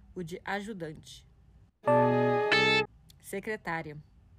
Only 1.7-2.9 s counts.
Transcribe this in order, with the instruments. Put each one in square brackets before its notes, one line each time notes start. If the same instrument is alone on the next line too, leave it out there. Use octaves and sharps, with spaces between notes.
[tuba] B2 [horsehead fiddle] G#4 D#5 [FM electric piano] D5 A5
[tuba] C2 [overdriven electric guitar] A4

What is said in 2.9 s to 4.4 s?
secretária,